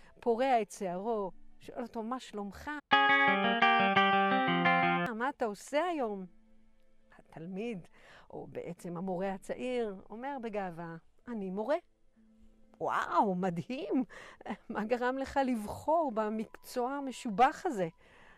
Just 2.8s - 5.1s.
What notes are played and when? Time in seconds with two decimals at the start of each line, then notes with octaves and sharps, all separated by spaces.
2.93 C#4 G#4
3.09 C#4
3.28 G3
3.44 A#3
3.62 A#3 G4
3.79 G3
3.96 G3 G4
4.13 G3
4.31 C4
4.48 F3
4.65 C4 F4
4.83 F3